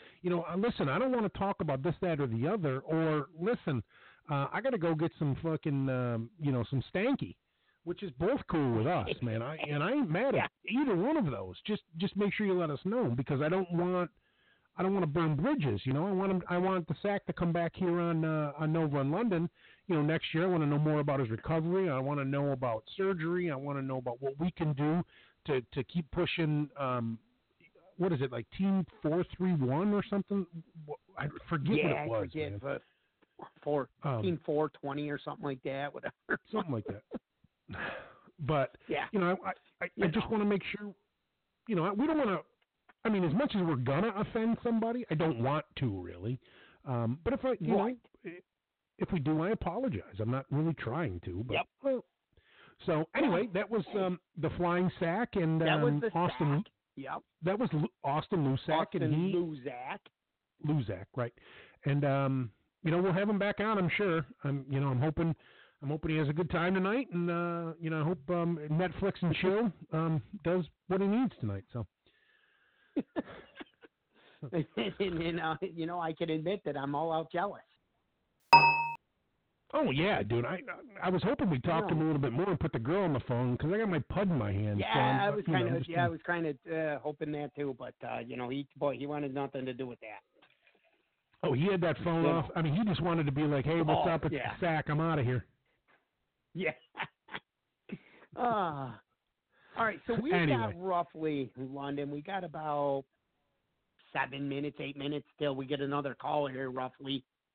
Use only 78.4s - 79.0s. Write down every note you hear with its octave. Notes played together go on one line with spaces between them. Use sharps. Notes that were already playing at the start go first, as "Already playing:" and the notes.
A#5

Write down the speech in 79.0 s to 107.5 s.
Oh yeah, dude. I I was hoping we'd talk to him a little bit more and put the girl on the phone because I got my pud in my hand. Yeah, so I'm, was kind of yeah, I was kind of uh, hoping that too, but uh, you know, he boy, he wanted nothing to do with that. Oh, he had that phone Yeah. off. I mean, he just wanted to be like, "Hey, what's Oh, up? It's yeah. Sack. I'm out of here." Yeah. Ah. all right, so we Anyway. got roughly London. We got about seven minutes, eight minutes till we get another call here, roughly.